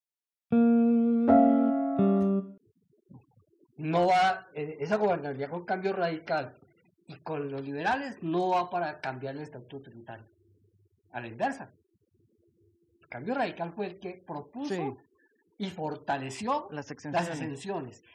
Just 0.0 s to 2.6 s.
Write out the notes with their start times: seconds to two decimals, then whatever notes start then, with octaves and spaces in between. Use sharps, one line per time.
0.52 A#3
1.28 C#4 E5 F5
1.99 G3